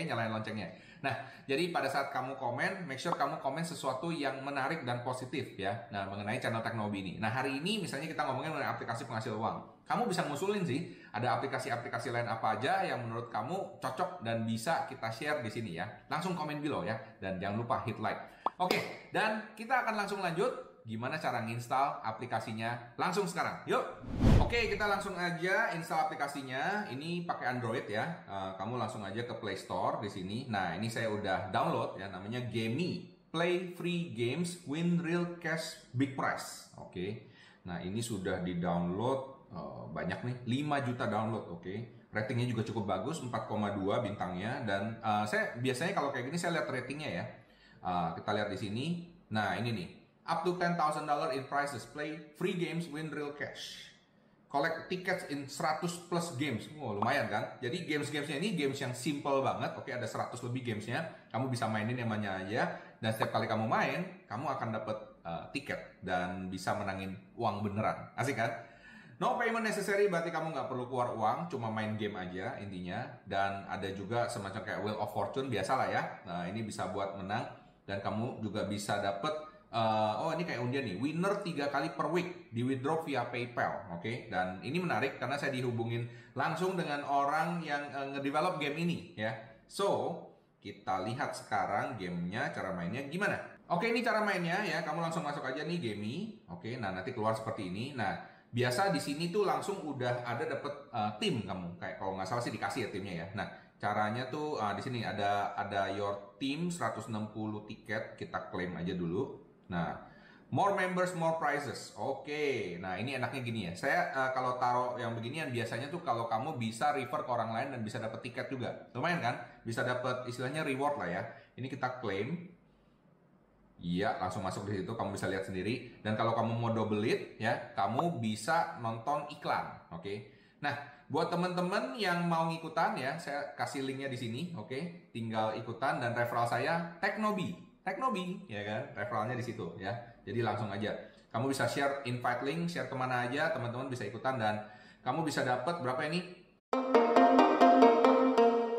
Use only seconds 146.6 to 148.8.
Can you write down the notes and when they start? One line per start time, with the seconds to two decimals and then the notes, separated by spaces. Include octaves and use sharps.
146.73 C4
146.94 A#3 D#4
147.16 C4 F4
147.39 D#4 G4
147.61 C4 F4
147.82 A#3 D#4
148.04 C4
148.38 A#3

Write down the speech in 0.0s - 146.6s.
Nyalain loncengnya. Nah, jadi pada saat kamu komen, make sure kamu komen sesuatu yang menarik dan positif ya. Nah, mengenai channel Teknobi ini. Nah, hari ini misalnya kita ngomongin mengenai aplikasi penghasil uang. Kamu bisa ngusulin sih, ada aplikasi-aplikasi lain apa aja yang menurut kamu cocok dan bisa kita share di sini ya. Langsung komen below ya, dan jangan lupa hit like. Oke, dan kita akan langsung lanjut gimana cara nginstal aplikasinya langsung sekarang. Yuk. Oke, kita langsung aja install aplikasinya. Ini pakai Android ya. Uh, kamu langsung aja ke Play Store di sini. Nah, ini saya udah download ya namanya Gamey. Play free games, win real cash big prize. Oke. Nah, ini sudah di-download uh, banyak nih, 5 juta download, oke. Ratingnya juga cukup bagus, 4,2 bintangnya dan uh, saya biasanya kalau kayak gini saya lihat ratingnya ya kita lihat di sini. Nah, ini nih. Up to $10,000 in prizes. Play free games, win real cash. Collect tickets in 100 plus games. Wow, lumayan kan? Jadi games-gamesnya ini games yang simple banget. Oke, ada 100 lebih gamesnya. Kamu bisa mainin yang mana aja. Dan setiap kali kamu main, kamu akan dapat uh, tiket. Dan bisa menangin uang beneran. Asik kan? No payment necessary berarti kamu nggak perlu keluar uang, cuma main game aja intinya. Dan ada juga semacam kayak Wheel of Fortune biasa lah ya. Nah ini bisa buat menang dan kamu juga bisa dapat uh, oh ini kayak undian nih winner tiga kali per week di withdraw via PayPal oke? Okay? dan ini menarik karena saya dihubungin langsung dengan orang yang uh, ngedevelop game ini ya. So kita lihat sekarang gamenya cara mainnya gimana? Oke ini cara mainnya ya. Kamu langsung masuk aja nih game oke? Nah nanti keluar seperti ini. Nah biasa di sini tuh langsung udah ada dapet uh, tim kamu. Kayak kalau nggak salah sih dikasih ya timnya ya. Nah Caranya tuh uh, di sini ada ada your team 160 tiket kita klaim aja dulu. Nah, More members, more prizes. Oke, nah ini enaknya gini ya. Saya uh, kalau taruh yang beginian biasanya tuh kalau kamu bisa refer ke orang lain dan bisa dapat tiket juga. Lumayan kan? Bisa dapat istilahnya reward lah ya. Ini kita claim. Iya, langsung masuk di situ. Kamu bisa lihat sendiri. Dan kalau kamu mau double it, ya, kamu bisa nonton iklan. Oke. Nah, buat teman-teman yang mau ngikutan ya, saya kasih linknya di sini. Oke, tinggal ikutan dan referral saya Teknobi. Teknobi, ya kan? Referralnya di situ ya. Jadi langsung aja. Kamu bisa share invite link, share ke mana aja, teman-teman bisa ikutan dan kamu bisa dapat berapa ini?